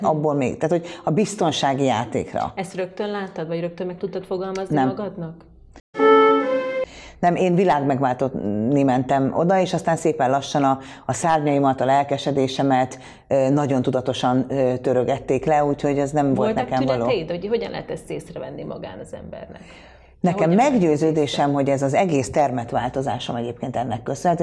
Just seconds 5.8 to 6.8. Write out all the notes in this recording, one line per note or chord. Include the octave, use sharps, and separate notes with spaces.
C#4 A4
C5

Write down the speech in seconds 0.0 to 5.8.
abból még, tehát hogy a biztonsági játékra. Ezt rögtön láttad, vagy rögtön meg tudtad fogalmazni Nem. magadnak?